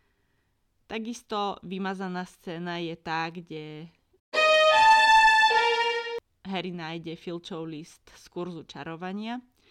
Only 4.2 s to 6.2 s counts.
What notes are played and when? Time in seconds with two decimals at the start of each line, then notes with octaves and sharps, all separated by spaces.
4.34 D#5
4.74 A5
5.53 A#4